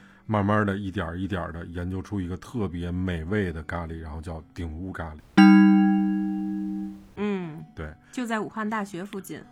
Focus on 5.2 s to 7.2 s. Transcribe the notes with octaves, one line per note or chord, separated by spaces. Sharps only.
G3 D#4 G5 G#6 F7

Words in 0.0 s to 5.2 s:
慢慢的一点儿一点儿的研究出一个特别美味的咖喱，然后叫顶屋咖喱。